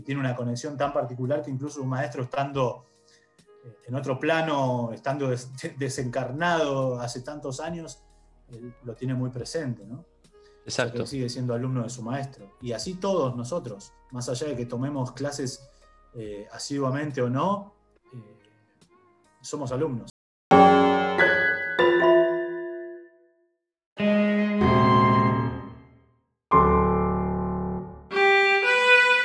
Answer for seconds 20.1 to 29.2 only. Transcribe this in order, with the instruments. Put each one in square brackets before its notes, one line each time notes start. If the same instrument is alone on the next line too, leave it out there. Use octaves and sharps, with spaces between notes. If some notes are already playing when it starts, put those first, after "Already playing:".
[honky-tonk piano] F#2 [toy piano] G#4 D5 G5
[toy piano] E4 C#5 [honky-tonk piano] F#6 G#6 B6
[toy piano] F4 B4 B5 [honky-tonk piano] A6
[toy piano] F4 E5 B5
[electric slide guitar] G#3 [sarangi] D#5
[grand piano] D#1 [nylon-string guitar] C3 F#4 [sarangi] C6
[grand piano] D1 A4 C6 D6
[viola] G4
B4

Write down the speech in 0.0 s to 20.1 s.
tiene una conexión tan particular que incluso un maestro estando en otro plano, estando des- desencarnado hace tantos años, él lo tiene muy presente, ¿no? O sea, que Exacto. sigue siendo alumno de su maestro. Y así todos nosotros, más allá de que tomemos clases eh, asiduamente o no, eh, somos alumnos,